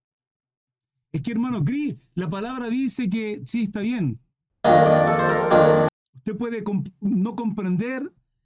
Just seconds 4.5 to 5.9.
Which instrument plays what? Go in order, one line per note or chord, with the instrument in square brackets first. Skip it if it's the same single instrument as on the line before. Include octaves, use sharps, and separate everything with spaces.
[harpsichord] F2 D#3 A#3 D4 D#5
D5
A4
C5
A#4
F2 D#3 A#3 D4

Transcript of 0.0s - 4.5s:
Es que, hermano la palabra dice que sí, está bien.